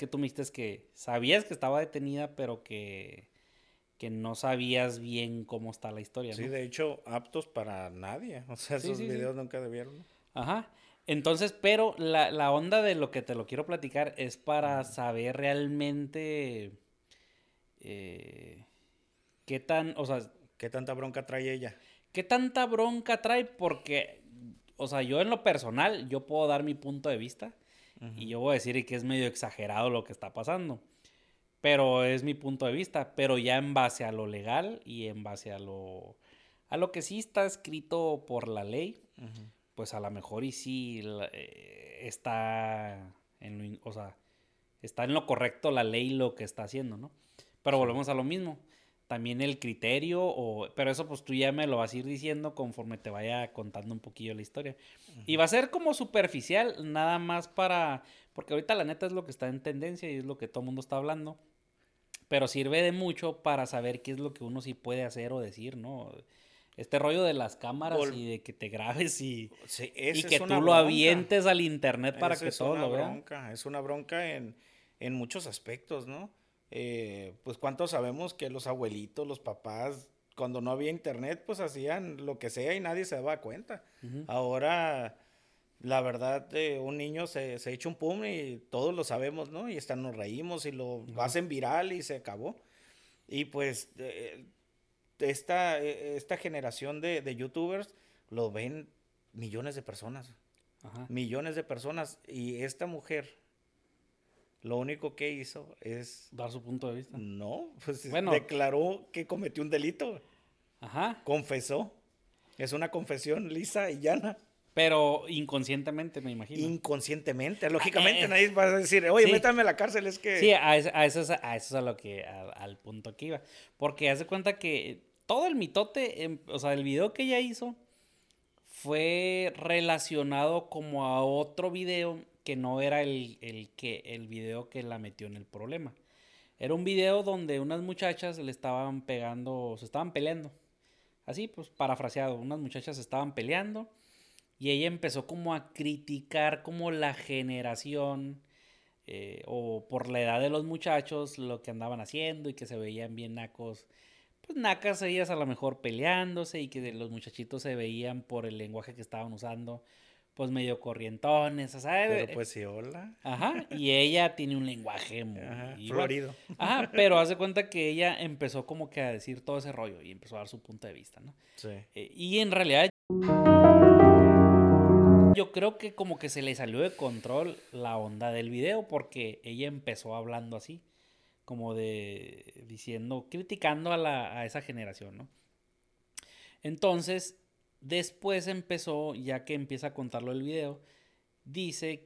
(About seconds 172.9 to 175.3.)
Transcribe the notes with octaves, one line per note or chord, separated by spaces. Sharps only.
F#3
D#3 D#4
F#2 D#4
F#3 E4
D#3 F#4
F#2 G4
F#2
F#2
F#3
D#3
F#3
F#2